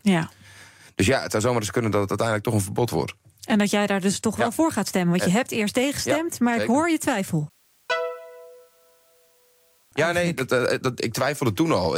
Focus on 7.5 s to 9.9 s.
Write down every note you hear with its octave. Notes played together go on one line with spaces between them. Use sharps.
B4 E5